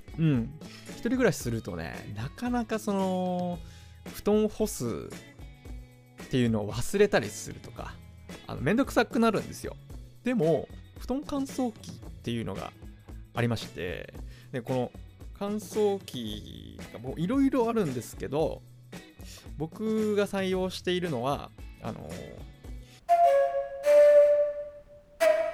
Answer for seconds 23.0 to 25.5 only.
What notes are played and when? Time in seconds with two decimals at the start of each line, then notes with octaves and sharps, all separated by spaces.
23.09 F5
23.25 C#5
23.85 D5
25.21 E5
25.25 D#5